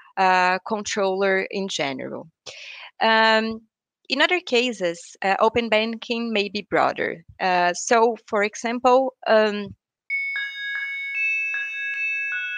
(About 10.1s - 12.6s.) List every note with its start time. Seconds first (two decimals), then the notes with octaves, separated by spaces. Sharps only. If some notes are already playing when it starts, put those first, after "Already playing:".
Already playing: C#7
10.36 G#6
10.75 G#6
11.15 E7
11.54 G#6
11.94 E7
12.32 F#6